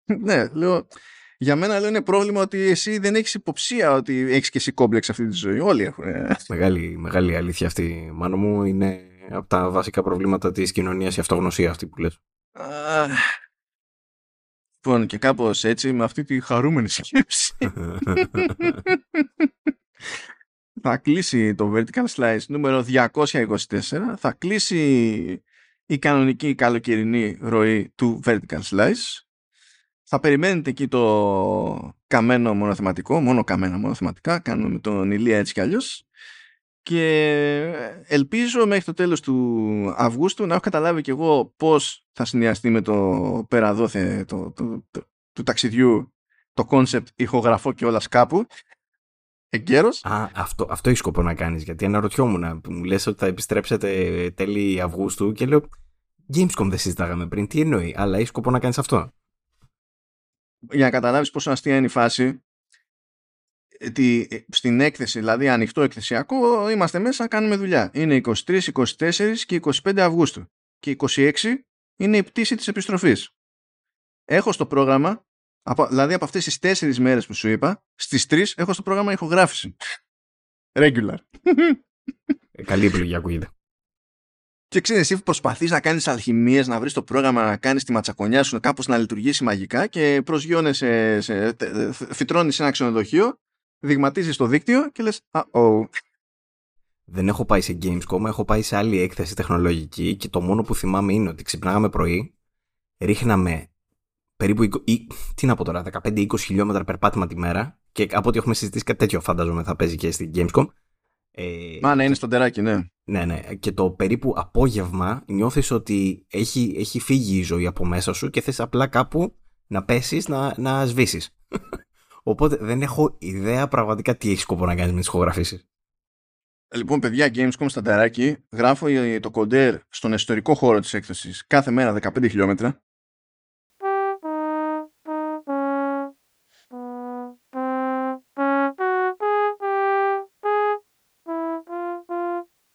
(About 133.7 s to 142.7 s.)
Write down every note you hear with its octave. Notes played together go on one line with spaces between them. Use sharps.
G4
D#4
D#4
C#4
B3
C4
C#4
F#4
G#4
G4
G#4
E4
F4
F4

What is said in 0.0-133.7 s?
ναι, λέω. Για μένα λέω είναι πρόβλημα ότι εσύ δεν έχεις υποψία ότι έχεις και εσύ κόμπλεξ αυτή τη ζωή. Όλοι έχουν. Μεγάλη, μεγάλη αλήθεια αυτή, Μάνο μου. Είναι από τα βασικά προβλήματα της κοινωνίας η αυτογνωσία αυτή που λες. Λοιπόν, και κάπως έτσι, με αυτή τη χαρούμενη σκέψη, θα κλείσει το Vertical Slice νούμερο 224, θα κλείσει η κανονική καλοκαιρινή ροή του Vertical Slice. Θα περιμένετε εκεί το καμένο μονοθεματικό, μόνο καμένα μονοθεματικά, κάνουμε με τον Ηλία έτσι κι αλλιώς και ελπίζω μέχρι το τέλος του Αυγούστου να έχω καταλάβει και εγώ πώς θα συνδυαστεί με το πέρα δώθε το, το, το, του ταξιδιού το concept ηχογραφώ και όλα κάπου εγκαίρως. Α, αυτό, αυτό έχεις σκοπό να κάνεις γιατί αναρωτιόμουν μου λες ότι θα επιστρέψετε τέλη Αυγούστου και λέω Gamescom δεν συζητάγαμε πριν, τι εννοεί, αλλά έχεις σκοπό να κάνεις αυτό. Για να καταλάβεις πόσο αστεία είναι η φάση τη, στην έκθεση, δηλαδή ανοιχτό εκθεσιακό, είμαστε μέσα, κάνουμε δουλειά. Είναι 23, 24 και 25 Αυγούστου. Και 26 είναι η πτήση της επιστροφής. Έχω στο πρόγραμμα, από, δηλαδή από αυτές τις τέσσερις μέρες που σου είπα, στις τρεις έχω στο πρόγραμμα ηχογράφηση. Regular. Ε, καλή επιλογή ακούγεται. Και ξέρεις, εσύ προσπαθείς να κάνεις αλχημίες, να βρεις το πρόγραμμα, να κάνεις τη ματσακονιά σου, κάπως να λειτουργήσει μαγικά και προσγειώνεσαι, σε, φυτρώνεις σε ένα ξενοδοχείο δειγματίζεις το δίκτυο και λες oh. Δεν έχω πάει σε Gamescom, έχω πάει σε άλλη έκθεση τεχνολογική και το μόνο που θυμάμαι είναι ότι ξυπνάγαμε πρωί, ρίχναμε περίπου, τι να πω τώρα, 15-20 χιλιόμετρα περπάτημα τη μέρα και από ό,τι έχουμε συζητήσει κάτι τέτοιο φαντάζομαι θα παίζει και στην Gamescom. Ε, Μα ναι, είναι στον τεράκι, ναι. Ναι, ναι. Και το περίπου απόγευμα νιώθεις ότι έχει, έχει φύγει η ζωή από μέσα σου και θες απλά κάπου να πέσεις, να, να σβήσεις. Οπότε δεν έχω ιδέα πραγματικά τι έχει σκοπό να κάνεις με τις ηχογραφήσεις. Λοιπόν, παιδιά, Gamescom στα τεράκι, γράφω το κοντέρ στον εσωτερικό χώρο της έκθεσης κάθε μέρα 15 χιλιόμετρα.